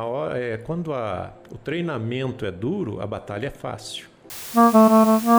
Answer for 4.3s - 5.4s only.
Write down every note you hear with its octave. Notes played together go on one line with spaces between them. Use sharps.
A#3
A3
A3
A3
A#3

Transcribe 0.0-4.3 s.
hora, é, quando a, o treinamento é duro, a batalha é fácil,